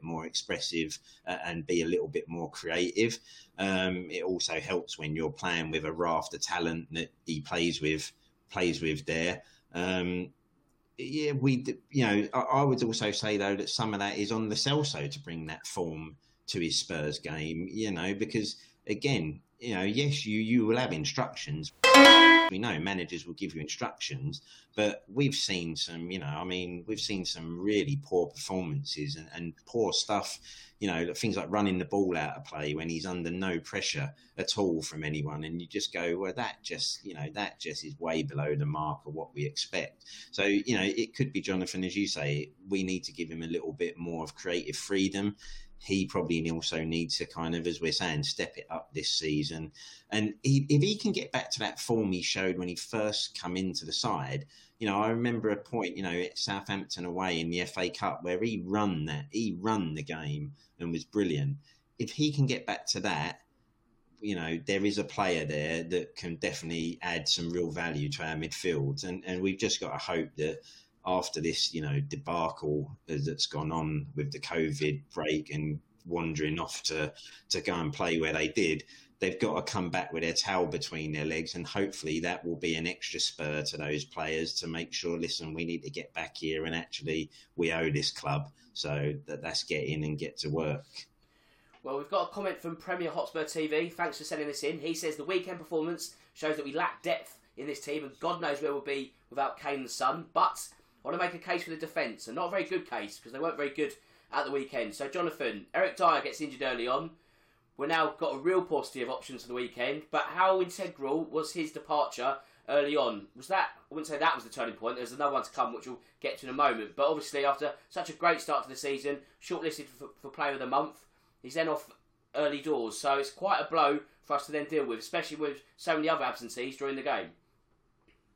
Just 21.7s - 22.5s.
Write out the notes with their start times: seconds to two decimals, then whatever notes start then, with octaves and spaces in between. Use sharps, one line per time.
21.84 C5
21.94 C#4
22.05 E4